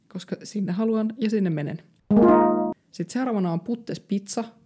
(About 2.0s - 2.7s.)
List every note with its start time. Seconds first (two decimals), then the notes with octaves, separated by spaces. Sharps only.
2.11 G#3
2.17 A#3
2.22 F4
2.28 D#4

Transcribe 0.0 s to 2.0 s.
koska sinne haluan ja sinne menen.